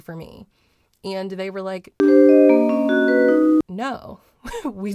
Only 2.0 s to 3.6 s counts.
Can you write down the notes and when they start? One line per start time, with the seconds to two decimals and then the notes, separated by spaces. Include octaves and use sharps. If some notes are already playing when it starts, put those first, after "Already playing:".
Already playing: D4 G4
2.08 C5
2.29 D#5
2.49 A#3
2.69 C#4
2.89 F#4
3.08 B4
3.28 D#4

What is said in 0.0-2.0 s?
for me. And they were like,